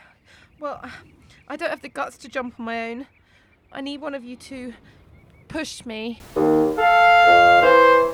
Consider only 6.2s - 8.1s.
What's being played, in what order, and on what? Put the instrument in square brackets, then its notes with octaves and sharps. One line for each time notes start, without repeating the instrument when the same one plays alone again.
[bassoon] D#2
[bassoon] A4 [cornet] F5
[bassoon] F2
[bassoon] E3 [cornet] C5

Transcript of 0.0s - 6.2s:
Well, I don't have the guts to jump on my own. I need one of you to push me.